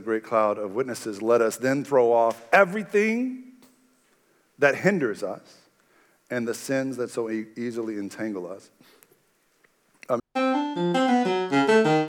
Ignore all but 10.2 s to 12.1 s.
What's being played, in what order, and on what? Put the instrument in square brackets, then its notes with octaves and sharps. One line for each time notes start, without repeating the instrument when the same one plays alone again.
[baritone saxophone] C4
D4
F3
C4
B3
F#3
C#3
A3
D#3